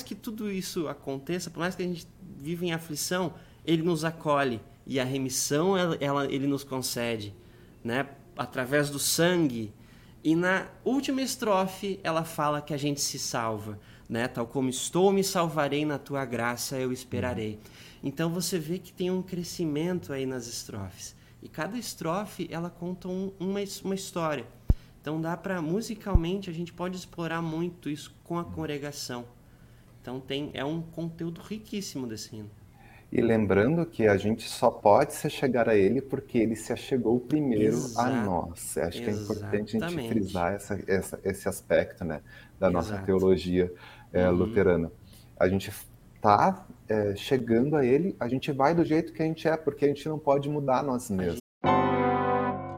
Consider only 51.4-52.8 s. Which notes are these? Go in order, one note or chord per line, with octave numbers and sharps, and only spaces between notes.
G1 G3 B3 C4 F#5 A5 C6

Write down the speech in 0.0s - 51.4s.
que tudo isso aconteça, por mais que a gente viva em aflição, ele nos acolhe e a remissão ela, ela, ele nos concede, né? Através do sangue. E na última estrofe ela fala que a gente se salva, né? Tal como estou, me salvarei na tua graça, eu esperarei. Então você vê que tem um crescimento aí nas estrofes. E cada estrofe ela conta um, uma, uma história. Então dá para musicalmente a gente pode explorar muito isso com a congregação. Então tem é um conteúdo riquíssimo desse hino. E lembrando que a gente só pode se chegar a ele porque ele se achegou primeiro Exato. a nós. Acho que é importante a gente frisar essa, essa, esse aspecto né, da nossa Exato. teologia é, uhum. luterana. A gente está é, chegando a ele, a gente vai do jeito que a gente é, porque a gente não pode mudar nós mesmos.